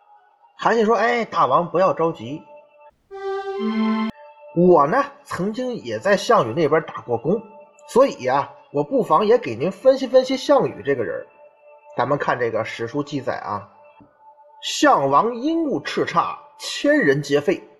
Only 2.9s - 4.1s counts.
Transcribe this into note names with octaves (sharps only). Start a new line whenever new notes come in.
G4
A3 C6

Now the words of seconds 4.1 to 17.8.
我呢曾经也在项羽那边打过工，所以呀，我不妨也给您分析分析项羽这个人。咱们看这个史书记载啊，项王英武叱咤，千人皆废，